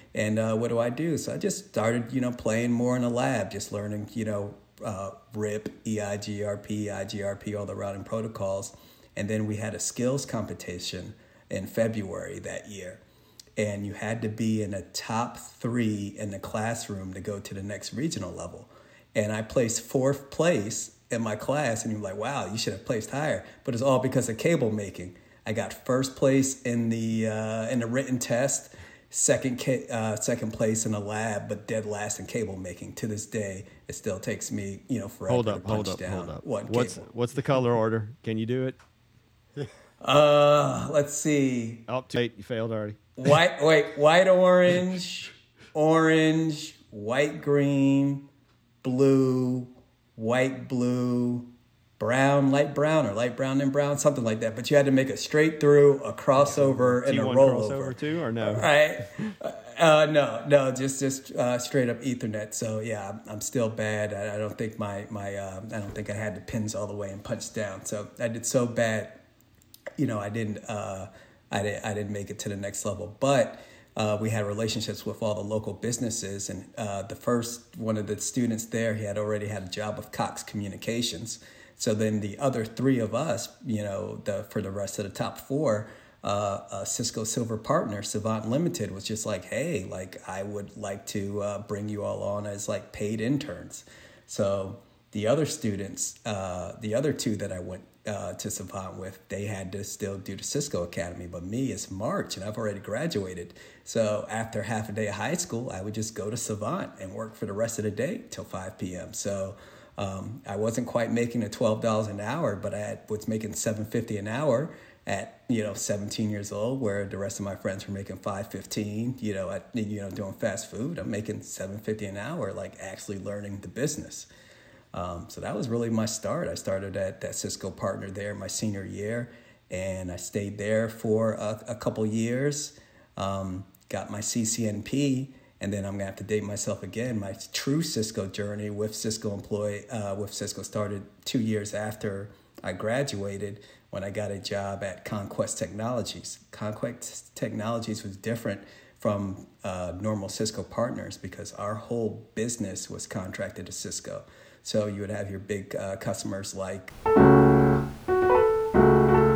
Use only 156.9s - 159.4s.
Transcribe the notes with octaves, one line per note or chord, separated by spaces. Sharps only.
A4
C#2 C#3 A3 C#4 F#4
F#4
F#4
B4
A4
C#2 C#3 A3 F#4
F#4
A4